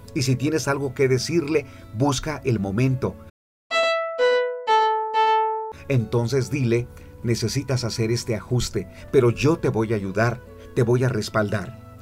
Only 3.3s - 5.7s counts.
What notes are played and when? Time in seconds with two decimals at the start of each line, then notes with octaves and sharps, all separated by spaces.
3.71 E5
4.19 B4
4.68 A4
5.14 A4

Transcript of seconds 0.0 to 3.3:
Y si tienes algo que decirle, busca el momento.